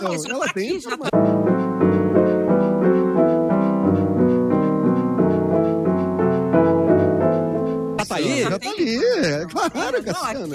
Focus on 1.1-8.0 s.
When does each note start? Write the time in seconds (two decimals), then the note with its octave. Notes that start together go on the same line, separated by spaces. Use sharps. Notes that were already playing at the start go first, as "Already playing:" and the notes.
1.13 A2 E3 G3 D#4 A4
1.46 F#3 C4 F#4 A4 C5
1.80 G2 D#3 F#3 A3
2.14 F#3 A3 D#4 F#4 C5
2.47 E3 G3 B3
2.81 F#3 C4 F#4 A4 C5
3.15 E3 B3 E4 A4
3.49 E3 G3 C4
3.83 G2 D#3 F#3
4.16 B2 F#3 B3
4.50 D#3 G3 C4
4.83 B2 F#3 C4
5.18 F#2 D#3 F#3 A3
5.51 E3 A3 E4
5.85 F#2 F#3 C4
6.19 C3 F#3 C4 F#4 A4
6.53 F#2 E3 A3 E4 B4
6.87 G2 E3 A3 D#4 F#4
7.20 E3 B3 E4 A4 C5
7.53 E3 A3 C4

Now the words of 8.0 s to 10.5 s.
Já tá aí? Já tá ali. É claro, Não, Cassiano.